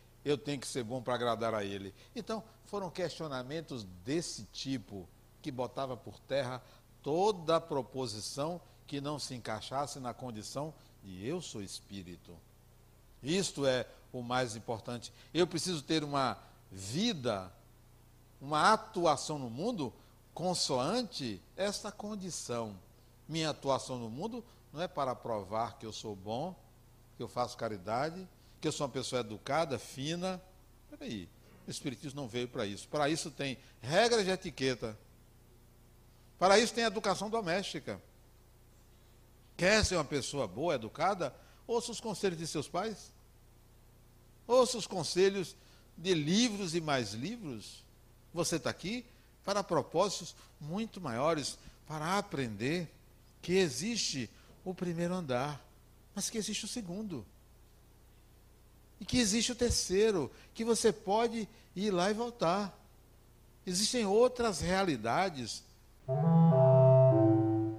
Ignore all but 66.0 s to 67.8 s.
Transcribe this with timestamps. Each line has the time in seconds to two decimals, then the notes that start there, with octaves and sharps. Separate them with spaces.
66.08 C3
66.15 D3
66.22 E3
66.51 C3
67.11 A2